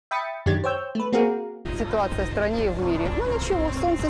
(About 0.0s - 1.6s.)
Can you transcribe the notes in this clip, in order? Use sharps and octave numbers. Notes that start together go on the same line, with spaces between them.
E5 G5 B5 D#6 A6 C#7
F#2 D#3 D4 G4 G#6 A6
C5 C#5 G5 E6 G6
A3 B4
A#3 C4 F#4 G#4 A#4 F5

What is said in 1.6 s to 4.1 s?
ситуация в стране и в мире. Ну ничего, солнце